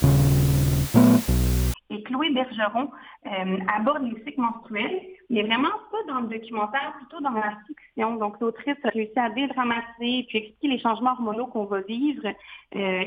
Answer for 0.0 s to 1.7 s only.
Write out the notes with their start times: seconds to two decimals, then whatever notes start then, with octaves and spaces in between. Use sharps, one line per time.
0.02 D#1 C#3
0.94 A#2 F#3 A3 B3
1.28 B1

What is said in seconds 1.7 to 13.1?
et Chloé Bergeron, euh, aborde les cycles menstruels, mais vraiment pas dans le documentaire, plutôt dans la fiction. Donc, l'autrice a réussi à dédramatiser puis expliquer les changements hormonaux qu'on va vivre euh,